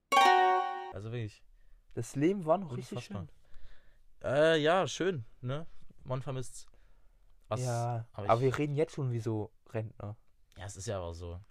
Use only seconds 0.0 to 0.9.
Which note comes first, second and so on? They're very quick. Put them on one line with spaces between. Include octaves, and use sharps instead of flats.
C#5 G5 A#5 F#4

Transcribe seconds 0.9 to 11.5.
Also wirklich. Das Leben war noch richtig schön. Äh, ja, schön, ne? Man vermisst's. Was, ja, aber aber, wir reden jetzt schon wie so Rentner. Ja, es ist ja aber so.